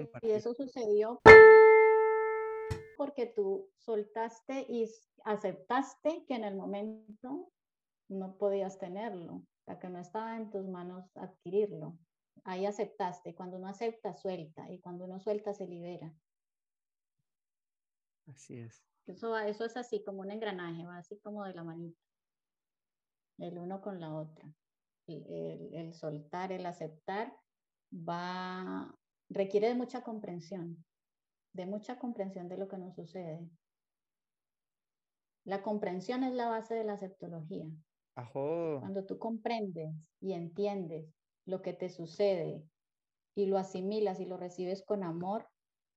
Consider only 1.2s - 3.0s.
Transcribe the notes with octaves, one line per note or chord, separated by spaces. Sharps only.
A4 A6 C7